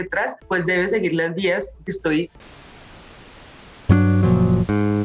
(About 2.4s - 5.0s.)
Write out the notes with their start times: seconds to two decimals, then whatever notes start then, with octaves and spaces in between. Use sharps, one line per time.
3.89 G2 F#3 C#4 D4
4.23 F#1 A#2 F3 F#3
4.69 G#2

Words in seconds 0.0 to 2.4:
detrás, pues debe seguir las vías que estoy